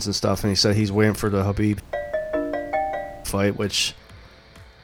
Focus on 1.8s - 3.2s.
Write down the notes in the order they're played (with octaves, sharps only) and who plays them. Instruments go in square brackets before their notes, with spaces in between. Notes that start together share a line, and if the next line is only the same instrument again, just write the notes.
[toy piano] D5 F5
D#5
D4 F4 A#4 D#5
D5 F5
D#5 G5
D5 F5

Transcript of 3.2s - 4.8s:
fight, which